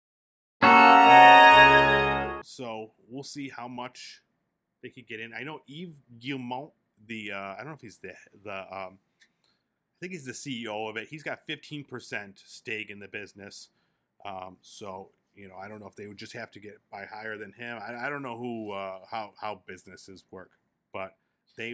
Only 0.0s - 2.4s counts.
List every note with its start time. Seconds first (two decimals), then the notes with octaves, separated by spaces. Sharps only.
0.63 A3 A#3 C#4 F#4 G4 A4 A#5
1.06 C3 D#5 F#5 A5 G#6
1.52 C#2 G#3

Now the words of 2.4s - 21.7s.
so we'll see how much they could get in. I know Yves Guillemot, the uh, I don't know if he's the the um, I think he's the CEO of it. He's got 15% stake in the business. Um, so you know, I don't know if they would just have to get by higher than him. I, I don't know who uh, how how businesses work, but they